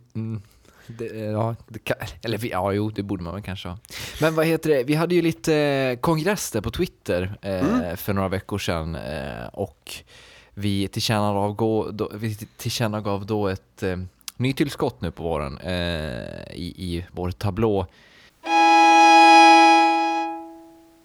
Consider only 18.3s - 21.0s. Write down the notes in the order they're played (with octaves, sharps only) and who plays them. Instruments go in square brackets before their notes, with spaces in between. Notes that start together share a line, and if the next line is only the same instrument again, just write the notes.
[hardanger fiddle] E4 G#5